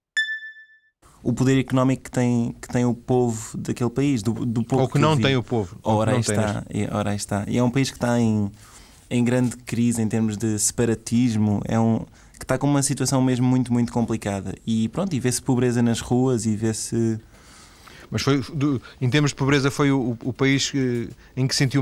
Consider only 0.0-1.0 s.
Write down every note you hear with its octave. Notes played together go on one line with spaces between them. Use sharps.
A6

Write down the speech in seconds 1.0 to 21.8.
o poder económico que tem, que tem o povo daquele país, do, do povo Ou que, que não tem o povo. Ora aí, está, e, ora está. E é um país que está em, em grande crise em termos de separatismo, é um que está com uma situação mesmo muito, muito complicada. E pronto, e vê-se pobreza nas ruas e vê-se. Mas foi, do, em termos de pobreza, foi o, o país que, em que sentiu